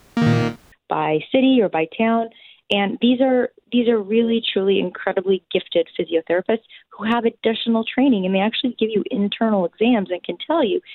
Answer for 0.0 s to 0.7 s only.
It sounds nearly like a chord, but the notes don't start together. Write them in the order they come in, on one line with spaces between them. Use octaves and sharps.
A#3 D#3 A#2